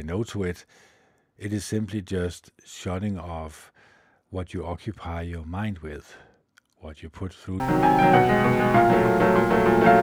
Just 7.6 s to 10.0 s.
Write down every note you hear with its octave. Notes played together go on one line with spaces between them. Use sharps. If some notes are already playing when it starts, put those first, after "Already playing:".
Already playing: C3 A#5
D#3 F#3
C3 G#5
D#3 F#3 G5
B2 F#5
G#3
B2
G#3
A#2 F5
F#3 A3
A#2
F#3 A3
A#2
F#3 A3
A#2
F#3 A3 F5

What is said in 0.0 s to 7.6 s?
no to it it is simply just shutting off what you occupy your mind with, what you put through